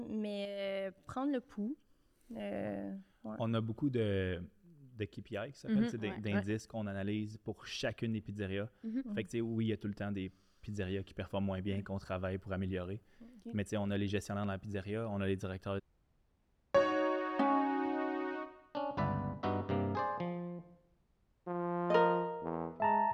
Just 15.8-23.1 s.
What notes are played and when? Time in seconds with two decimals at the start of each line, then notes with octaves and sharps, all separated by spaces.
16.74 D#4 F#4 C#5
17.39 C#4
18.75 C#4 D4
18.97 G1 C#2 B3 B4 D5 E5
19.43 G2 B3 D#4 F#4 E5
19.69 G2 C3 A#3
19.95 G#4 C5 D5
20.20 F3
21.48 F3
21.90 A#4 D#5
22.42 E2
22.80 G#3 E5 A5 A#5